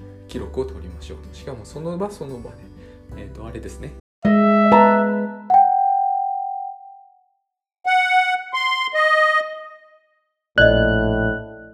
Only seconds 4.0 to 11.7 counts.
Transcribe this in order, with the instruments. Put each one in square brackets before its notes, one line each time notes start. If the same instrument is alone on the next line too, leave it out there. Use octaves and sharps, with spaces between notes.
[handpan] G#3 [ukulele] D#5 [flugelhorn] E5
[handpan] B4 [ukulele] A5 A#5
[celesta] F#5 G5
[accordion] F#5
C6
D#5
[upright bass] A#1 [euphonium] A2 [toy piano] D5 D#5 [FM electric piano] F#6